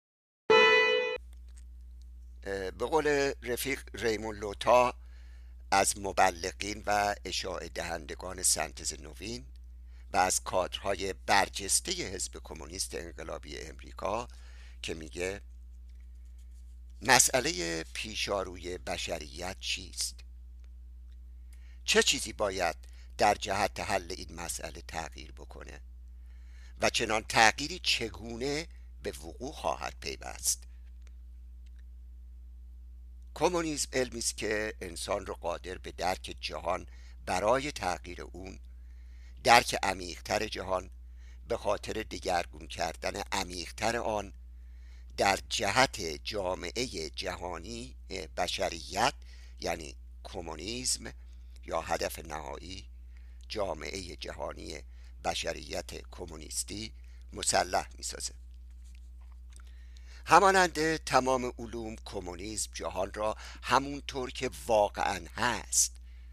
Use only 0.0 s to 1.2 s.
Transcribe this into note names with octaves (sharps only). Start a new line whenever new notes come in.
A4 B4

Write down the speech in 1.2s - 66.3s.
به قول رفیق ریمون لوتا از مبلغین و اشاعه دهندگان سنتز نوین و از کادرهای برجسته حزب کمونیست انقلابی امریکا که میگه مسئله پیشاروی بشریت چیست؟ چه چیزی باید در جهت حل این مسئله تغییر بکنه؟ و چنان تغییری چگونه به وقوع خواهد پیوست؟ کمونیسم علمی است که انسان را قادر به درک جهان برای تغییر اون درک عمیقتر جهان به خاطر دگرگون کردن عمیقتر آن در جهت جامعه جهانی بشریت یعنی کمونیسم یا هدف نهایی جامعه جهانی بشریت کمونیستی مسلح می‌سازه. همانند تمام علوم کمونیسم جهان را همونطور که واقعا هست